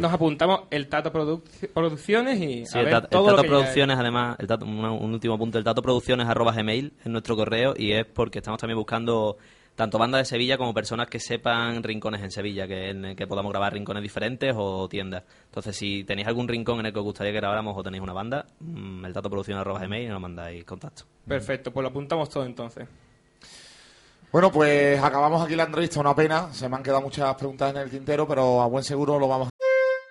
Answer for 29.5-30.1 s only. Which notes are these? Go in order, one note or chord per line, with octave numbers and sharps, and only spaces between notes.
C5